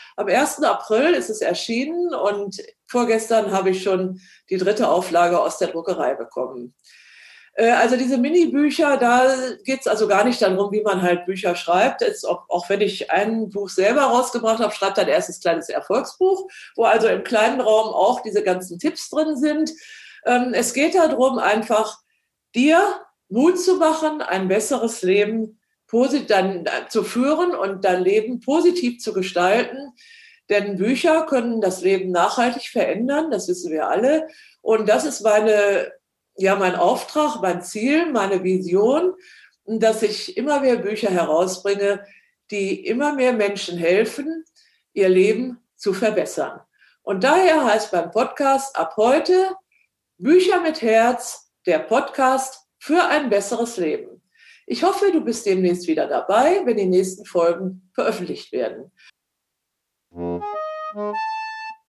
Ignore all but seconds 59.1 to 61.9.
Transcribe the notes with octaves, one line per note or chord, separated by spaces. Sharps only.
F2
G#4
D#5
G#3
A5